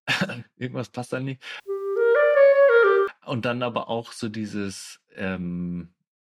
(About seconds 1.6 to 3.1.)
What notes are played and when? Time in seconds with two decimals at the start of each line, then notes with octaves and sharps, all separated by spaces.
1.68 G4
1.97 A#4
2.16 D5
2.36 C#5
2.54 C#5
2.69 A#4
2.84 G4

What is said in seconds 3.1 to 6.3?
Und dann aber auch so dieses, ähm,